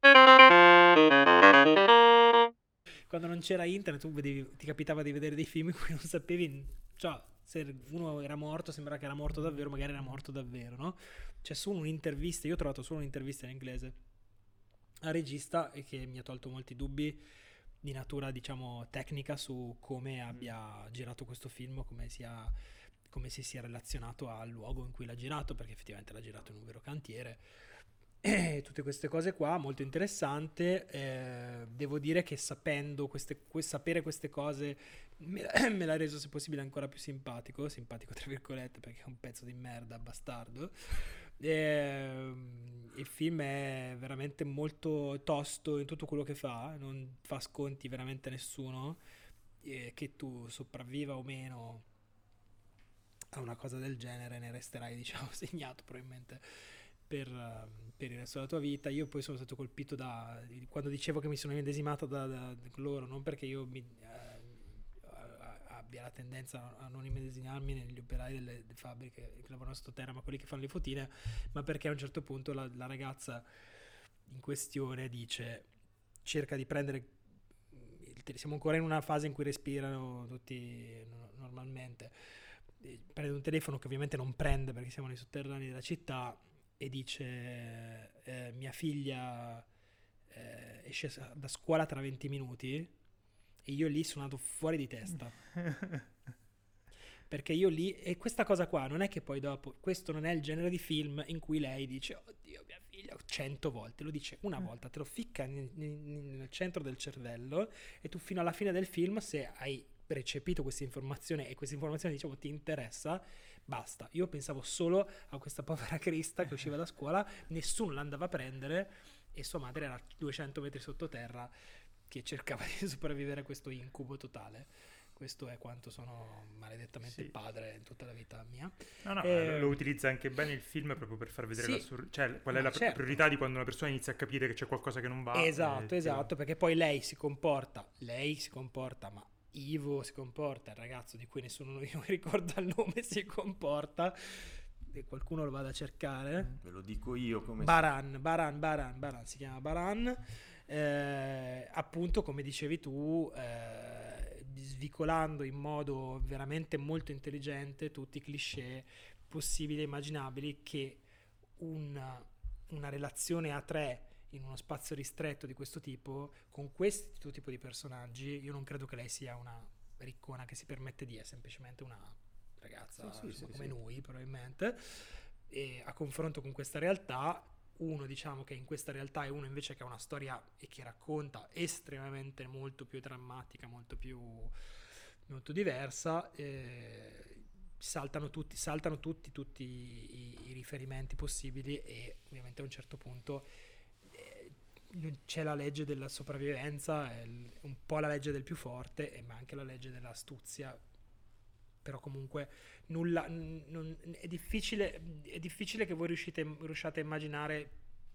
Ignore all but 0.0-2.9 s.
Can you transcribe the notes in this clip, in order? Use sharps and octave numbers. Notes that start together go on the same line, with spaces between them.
C#4
C4
C4
C4
F3
D#3
C#3
F2
G2
C#3
D#3
G3
A#3
A#3